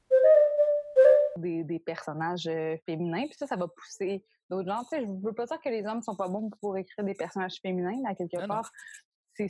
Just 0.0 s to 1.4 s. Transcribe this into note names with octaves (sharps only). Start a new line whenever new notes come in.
C5
D#5
D5
D5
C5
D5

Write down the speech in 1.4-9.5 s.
des, des personnages féminins. Puis ça, ça va pousser d'autres gens. Tu sais, je veux pas dire que les hommes sont pas bons pour écrire des personnages féminins, à quelque part c'est